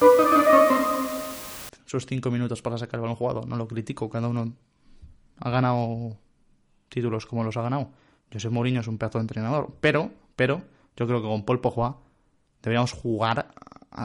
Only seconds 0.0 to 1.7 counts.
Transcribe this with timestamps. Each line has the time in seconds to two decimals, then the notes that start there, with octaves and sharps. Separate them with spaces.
0.01 D4 B4
0.19 D#4
0.24 D5
0.32 D#4
0.36 D4 D5
0.47 D#5
0.53 C#4
0.70 C4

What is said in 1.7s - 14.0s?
sus cinco minutos para sacar el balón jugado. No lo critico, cada uno ha ganado títulos como los ha ganado. José Mourinho es un pedazo de entrenador, pero, pero, yo creo que con Paul Pogba deberíamos jugar